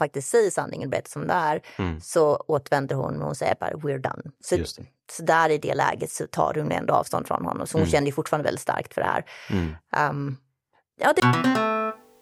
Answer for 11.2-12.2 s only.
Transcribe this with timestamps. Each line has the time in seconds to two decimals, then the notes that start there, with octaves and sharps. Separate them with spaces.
11.22 B2
11.33 E3
11.44 C4
11.55 A3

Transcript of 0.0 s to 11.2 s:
faktiskt säger sanningen, berättar som det är, Mm. så återvänder hon och hon säger bara we're done. Så, så där i det läget så tar hon ändå avstånd från honom. Så hon Mm. känner fortfarande väldigt starkt för det här. Mm. Ja, det